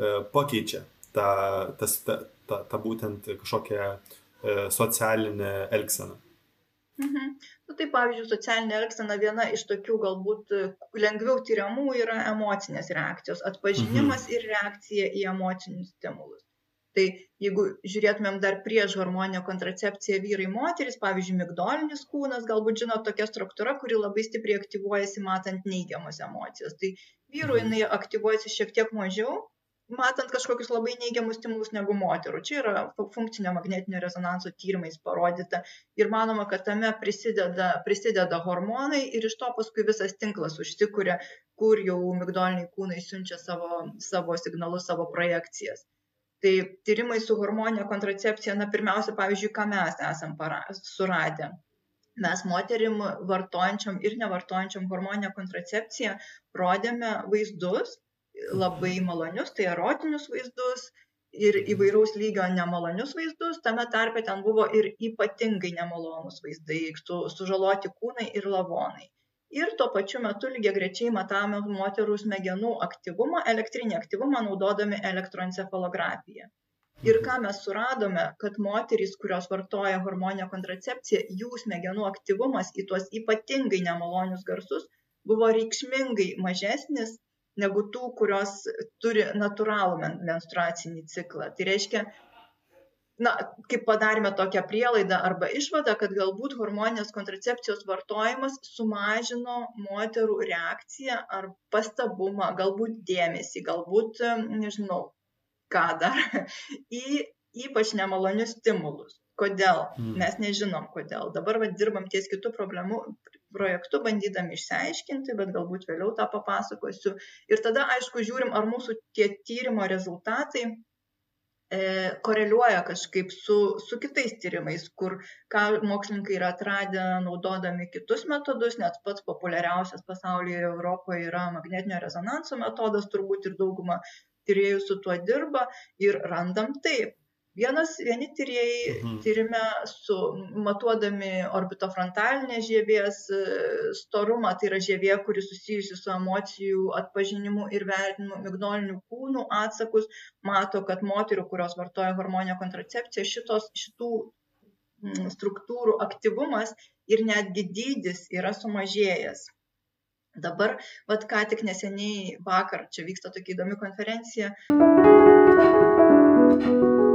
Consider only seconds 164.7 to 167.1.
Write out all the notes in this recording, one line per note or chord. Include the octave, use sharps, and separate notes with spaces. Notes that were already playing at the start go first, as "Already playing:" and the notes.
Already playing: D4
E4
F#4
G#4
F#4
G#4
F#4
F#4
E4
F#4
G#4
F#4
E4
D4
B3
B3
F#4
G#4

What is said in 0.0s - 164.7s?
pakeičia tą, tas, ta, ta, ta būtent kažkokią socialinę elgseną. Mhm. Nu, tai pavyzdžiui, socialinė elgsena viena iš tokių galbūt e, lengviau tyriamų yra emocinės reakcijos, atpažinimas mhm. ir reakcija į emocinius stimulus. Tai jeigu žiūrėtumėm dar prieš hormoninę kontracepciją vyrai moteris, pavyzdžiui, migdolinis kūnas, galbūt žino tokia struktūra, kuri labai stipriai aktyvuojasi matant neigiamas emocijas. Tai vyrų jinai aktyvuojasi šiek tiek mažiau, matant kažkokius labai neigiamus stimulus negu moterų. Čia yra funkcinio magnetinio rezonanso tyrimais parodyta ir manoma, kad tame prisideda, prisideda hormonai ir iš to paskui visas tinklas užsikuria, kur jau migdoliniai kūnai siunčia savo, savo signalus, savo projekcijas. Tai tyrimai su hormoninė kontracepcija, na pirmiausia, pavyzdžiui, ką mes esam para, suradę. Mes moterim vartojančiam ir nevartojančiam hormoninę kontracepciją rodėme vaizdus, labai malonius, tai erotinius vaizdus ir įvairaus lygio nemalonius vaizdus, tame tarpe ten buvo ir ypatingai nemalonus vaizdai, su, sužaloti kūnai ir lavonai. Ir tuo pačiu metu lygiai grečiai matavome moterų smegenų aktyvumą, elektrinį aktyvumą naudodami elektroencefalografiją. Ir ką mes suradome, kad moterys, kurios vartoja hormoninę kontracepciją, jų smegenų aktyvumas į tuos ypatingai nemalonius garsus buvo reikšmingai mažesnis negu tų, kurios turi natūralų menstruacinį ciklą. Tai reiškia, na, kaip padarėme tokią prielaidą arba išvadą, kad galbūt hormoninės kontracepcijos vartojimas sumažino moterų reakciją ar pastabumą, galbūt dėmesį, galbūt, nežinau, ką dar, į ypač nemalonius stimulus. Kodėl? Mm. Mes nežinom, kodėl. Dabar va, dirbam ties kitų problemų projektu, bandydami išsiaiškinti, bet galbūt vėliau tą papasakosiu. Ir tada, aišku, žiūrim, ar mūsų tie tyrimo rezultatai koreliuoja kažkaip su, su kitais tyrimais, kur ką mokslininkai yra atradę naudodami kitus metodus, net pats populiariausias pasaulyje Europoje yra magnetinio rezonanso metodas, turbūt ir dauguma tyriejų su tuo dirba ir randam taip, Vienas, vieni tyrėjai mhm. tyrime su matuodami orbitofrontalinės žievės e, storumą, tai yra žievė, kuri susijusi su emocijų atpažinimu ir vertinimu mignolinių kūnų atsakus, mato, kad moterių, kurios vartoja hormonio kontracepciją, šitos, šitų struktūrų aktyvumas ir netgi dydis yra sumažėjęs. Dabar, vad ką tik neseniai vakar, čia vyksta tokia įdomi konferencija,